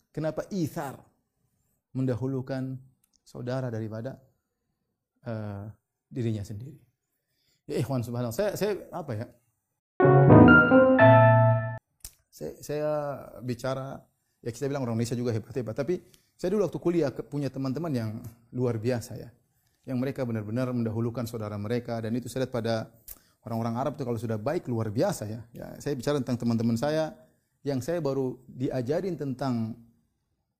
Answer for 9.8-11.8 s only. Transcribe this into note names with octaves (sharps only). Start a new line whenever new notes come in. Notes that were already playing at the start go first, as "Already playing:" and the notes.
C#3 C#4 F#4
E2 A2 A3 B3 D4 D#4
F6
C4
A#2 E5 A5 A6